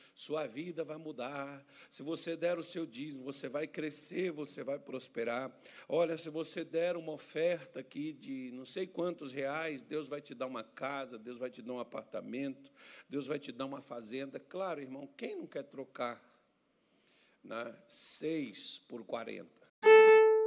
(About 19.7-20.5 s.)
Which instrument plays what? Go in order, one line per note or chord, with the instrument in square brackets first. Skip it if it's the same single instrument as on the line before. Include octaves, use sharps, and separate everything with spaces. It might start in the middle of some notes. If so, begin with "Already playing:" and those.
[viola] A4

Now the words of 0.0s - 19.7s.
sua vida vai mudar. Se você der o seu dízimo, você vai crescer, você vai prosperar. Olha, se você der uma oferta aqui de não sei quantos reais, Deus vai te dar uma casa, Deus vai te dar um apartamento, Deus vai te dar uma fazenda. Claro, irmão, quem não quer trocar né, seis por quarenta?